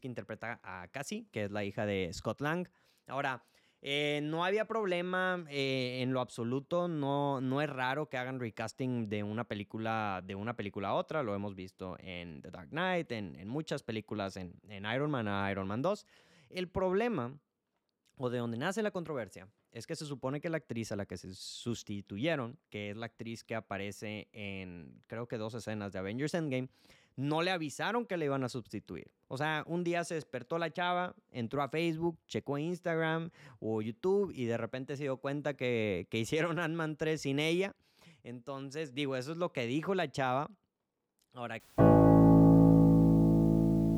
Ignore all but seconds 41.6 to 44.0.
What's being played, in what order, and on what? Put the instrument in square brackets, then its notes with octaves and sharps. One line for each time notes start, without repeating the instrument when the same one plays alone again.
[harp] A1 E3 C#4 F#6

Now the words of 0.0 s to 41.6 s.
que interpreta a Cassie, que es la hija de Scott Lang. Ahora, eh, no había problema eh, en lo absoluto, no, no es raro que hagan recasting de una película de una película a otra, lo hemos visto en The Dark Knight, en, muchas películas, en, en, Iron Man a Iron Man 2. El problema, o de donde nace la controversia, es que se supone que la actriz a la que se sustituyeron, que es la actriz que aparece en creo que dos escenas de Avengers Endgame, no le avisaron que le iban a sustituir. O sea, un día se despertó la chava, entró a Facebook, checó Instagram o YouTube y de repente se dio cuenta que, que hicieron Ant-Man 3 sin ella. Entonces, digo, eso es lo que dijo la chava. Ahora,